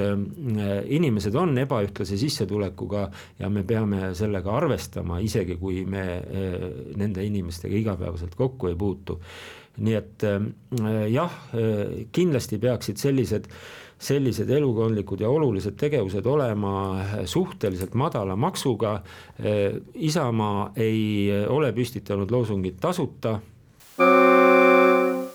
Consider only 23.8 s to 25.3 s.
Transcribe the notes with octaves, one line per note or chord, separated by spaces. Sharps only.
F#3 C4 D6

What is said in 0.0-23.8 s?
eh, inimesed on ebaühtlase sissetulekuga ja me peame sellega arvestama, isegi kui me eh, nende inimestega igapäevaselt kokku ei puutu nii et jah, kindlasti peaksid sellised sellised elukondlikud ja olulised tegevused olema suhteliselt madala maksuga. Isamaa ei ole püstitanud loosungit tasuta